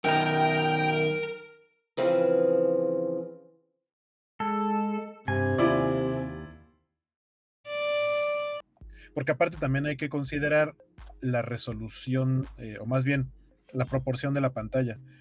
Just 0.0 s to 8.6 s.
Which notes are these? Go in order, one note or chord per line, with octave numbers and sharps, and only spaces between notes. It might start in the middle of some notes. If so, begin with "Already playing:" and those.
F#2 D#3 A#4 G5 A#5
C#3 E3 F3 C4 G#4
G#3 A4
G2 C3 G#5
D#2 E4 F4 D5
D5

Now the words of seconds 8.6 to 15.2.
Porque aparte también hay que considerar la resolución, eh, o más bien la proporción de la pantalla,